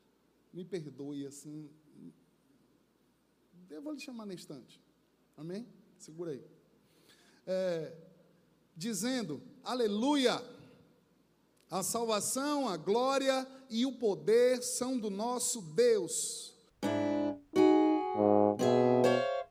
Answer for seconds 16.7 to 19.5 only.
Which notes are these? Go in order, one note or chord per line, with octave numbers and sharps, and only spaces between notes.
G#2 D4 E4
D#4 F#4 G#4
G#2
B2 C4 G#4 E5
C5 C#5 F5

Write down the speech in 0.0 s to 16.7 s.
me perdoe assim. Eu vou lhe chamar na instante, amém? Segurei. É, dizendo: Aleluia! A salvação, a glória e o poder são do nosso Deus